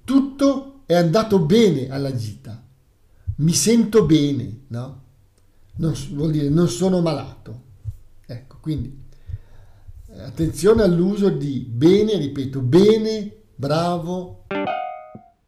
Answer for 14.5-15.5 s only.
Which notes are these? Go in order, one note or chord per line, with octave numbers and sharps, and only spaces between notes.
G3 D4
D#5 F5 F#5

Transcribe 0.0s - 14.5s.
tutto è andato bene alla gita. Mi sento bene, no? Non, vuol dire non sono malato. Ecco, quindi eh, attenzione all'uso di bene, ripeto, bene, bravo,